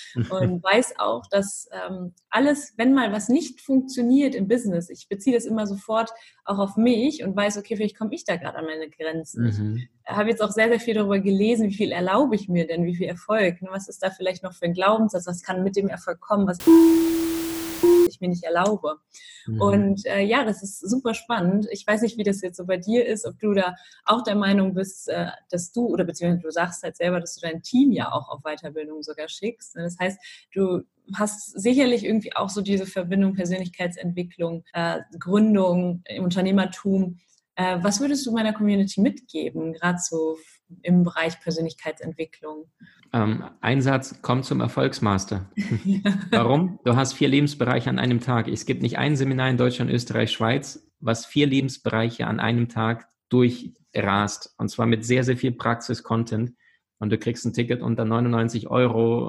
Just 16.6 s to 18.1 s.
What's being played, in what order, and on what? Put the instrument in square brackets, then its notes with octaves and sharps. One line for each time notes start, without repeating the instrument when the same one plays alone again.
[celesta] E4
F4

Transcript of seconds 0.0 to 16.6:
und weiß auch, dass ähm, alles, wenn mal was nicht funktioniert im Business, ich beziehe das immer sofort auch auf mich und weiß, okay, vielleicht komme ich da gerade an meine Grenzen. Mhm. Ich habe jetzt auch sehr, sehr viel darüber gelesen, wie viel erlaube ich mir denn, wie viel Erfolg, ne? was ist da vielleicht noch für ein Glaubenssatz, was kann mit dem Erfolg kommen, was